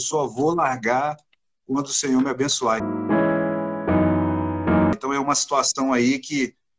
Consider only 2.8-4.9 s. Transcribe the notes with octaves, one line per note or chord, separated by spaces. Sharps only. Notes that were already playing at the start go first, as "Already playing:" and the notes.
Already playing: G#2 F#3 A#3 E4
E3 G#3 C#4 E4
F#2 E3 B3 D#4
F#2 E3 A#3 D#4